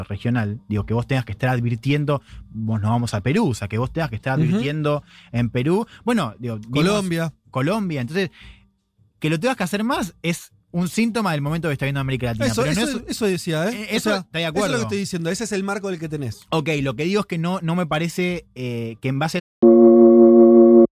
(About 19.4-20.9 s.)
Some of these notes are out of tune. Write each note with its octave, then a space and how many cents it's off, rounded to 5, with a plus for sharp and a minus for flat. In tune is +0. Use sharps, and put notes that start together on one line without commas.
A#3 +10 F4 +0 C#5 +0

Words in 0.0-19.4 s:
regional, digo, que vos tengas que estar advirtiendo, vos nos vamos a Perú, o sea, que vos tengas que estar advirtiendo en Perú. Bueno, digo, vimos Colombia. Colombia. Entonces, que lo tengas que hacer más es un síntoma del momento que está viendo América Latina. Eso, pero no eso, es- eso decía, ¿eh? Eh, eso estoy de acuerdo. Eso es lo que estoy diciendo. Ese es el marco del que tenés. Ok, lo que digo es que no, no me parece eh, que en base a